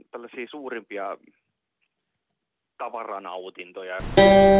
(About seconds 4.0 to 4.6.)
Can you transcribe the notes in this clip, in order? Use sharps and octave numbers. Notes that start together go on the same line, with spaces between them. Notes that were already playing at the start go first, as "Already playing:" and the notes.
G3